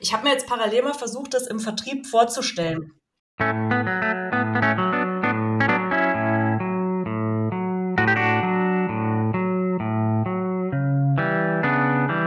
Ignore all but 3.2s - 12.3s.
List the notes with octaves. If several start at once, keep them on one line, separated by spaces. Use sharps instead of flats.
A2 A3 C#4
B3
F#3
A3
A2 B3
B3
A3 C#4
F#3
B3 D4
A2 B3 D4
C#4
F#3 B3 D4
C#4 E4
A2
F#3
A2
F#3
A2 F#4
G4
D4 F#4
F#3
A2
F#3
A2
F#3
C#3
E3 G3
C#3 B3 D4
E3 G3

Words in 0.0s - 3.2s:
Ich habe mir jetzt parallel mal versucht, das im Vertrieb vorzustellen.